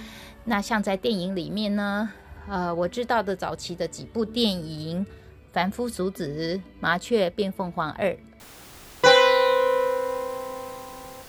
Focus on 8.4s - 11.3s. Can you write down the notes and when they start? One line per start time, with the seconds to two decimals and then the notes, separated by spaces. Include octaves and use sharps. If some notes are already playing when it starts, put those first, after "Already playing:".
9.04 C4 B4